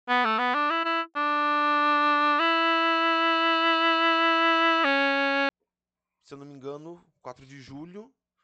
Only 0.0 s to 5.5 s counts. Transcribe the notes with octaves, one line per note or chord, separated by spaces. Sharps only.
B3
A3
B3
D4
E4
E4
D4
E4
C#4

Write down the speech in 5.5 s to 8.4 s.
Se eu não me engano, 4 de julho.